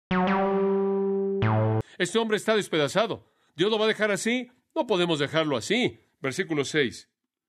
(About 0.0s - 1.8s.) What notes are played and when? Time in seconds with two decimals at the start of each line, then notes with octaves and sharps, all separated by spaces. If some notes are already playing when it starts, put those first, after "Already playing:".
0.11 F#3
0.27 G3
1.42 A2